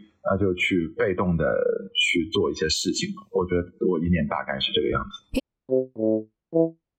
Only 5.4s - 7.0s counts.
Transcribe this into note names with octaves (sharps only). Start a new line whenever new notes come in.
C3
A2
E3